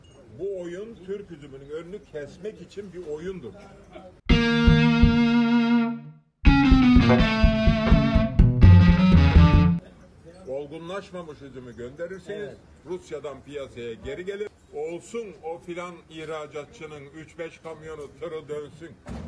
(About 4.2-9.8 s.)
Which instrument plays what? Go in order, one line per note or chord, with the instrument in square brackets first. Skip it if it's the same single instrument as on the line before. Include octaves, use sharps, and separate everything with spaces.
[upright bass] D#3 [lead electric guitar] A#3
[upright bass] D#3
D3
[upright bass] C#3 [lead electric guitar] C#4
[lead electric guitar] C4
[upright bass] C3
[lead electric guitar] B3
[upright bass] B2
[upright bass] A#2 [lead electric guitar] A#3
[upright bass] B2
[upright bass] C3 [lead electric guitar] A3
[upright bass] C3
D3
C3
C#3
C3
B2
[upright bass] F#2 [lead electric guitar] F3
[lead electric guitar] F3
[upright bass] E2
[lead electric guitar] F#3
[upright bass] E2 [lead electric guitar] C#3
[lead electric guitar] D#3
[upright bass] E2 [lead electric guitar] D3
[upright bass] F2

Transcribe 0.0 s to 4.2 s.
Bu oyun Türk üzümünün önünü kesmek için bir oyundur.